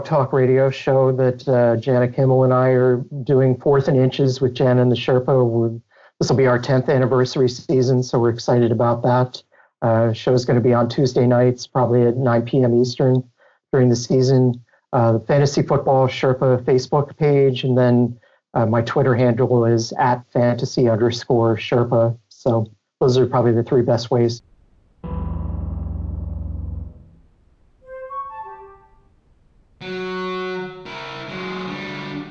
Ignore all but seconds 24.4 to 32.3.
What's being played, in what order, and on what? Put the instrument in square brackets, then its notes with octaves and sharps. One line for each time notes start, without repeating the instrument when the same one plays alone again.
[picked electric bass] F1 C2 E3
[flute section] C5
C#6
A5
G4
[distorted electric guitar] F#3
E4 A#4
F#3 G#3
D2 G3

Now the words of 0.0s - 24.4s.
Talk radio show that uh, Jana Kimmel and I are doing, Fourth and Inches with Jana and the Sherpa. We're, this will be our 10th anniversary season, so we're excited about that. Uh, show is going to be on Tuesday nights, probably at 9 p.m. Eastern during the season. Uh, the Fantasy Football Sherpa Facebook page, and then uh, my Twitter handle is at fantasy underscore Sherpa. So those are probably the three best ways